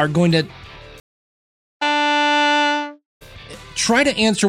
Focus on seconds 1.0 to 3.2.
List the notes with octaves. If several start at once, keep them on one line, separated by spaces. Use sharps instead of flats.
D4